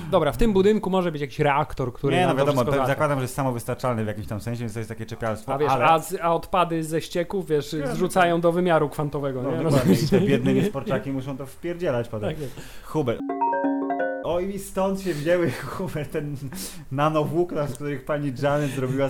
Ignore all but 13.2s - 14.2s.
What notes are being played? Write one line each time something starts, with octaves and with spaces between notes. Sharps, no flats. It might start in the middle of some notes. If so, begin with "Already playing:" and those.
Already playing: C#4
G4 F5
A#5
G4
C#5
C#4 D#5
G4
F5
C5 D#5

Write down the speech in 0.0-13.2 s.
dobra, w tym budynku może być jakiś reaktor, który nie, no wiadomo, zakładam, że jest samowystarczalny w jakimś tam sensie, więc to jest takie czepialstwo, A wiesz, ale... a, z, a odpady ze ścieków, wiesz, Nie, zrzucają do wymiaru kwantowego, No, nie? dokładnie. I te biedne niesporczaki muszą to wpierdzielać potem. Tak. Hubert,